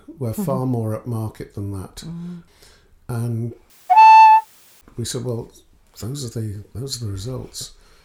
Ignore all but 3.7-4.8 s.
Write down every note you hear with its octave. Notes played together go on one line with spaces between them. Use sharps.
F#5
A5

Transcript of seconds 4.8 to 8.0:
we said, "Well, those are the those are the results."